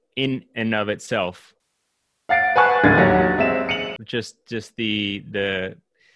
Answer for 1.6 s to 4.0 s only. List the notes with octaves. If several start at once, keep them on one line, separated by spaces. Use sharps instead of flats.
F5 F#5 A6 C7 D7
B4 F#5 G#5 A5 C#6 F#6
D1 G#1 D3 G#6 A6
D#2 F#3 G4 F#5 A#6
G#3 C4 E5 E7
C#7 D#7 F7 F#7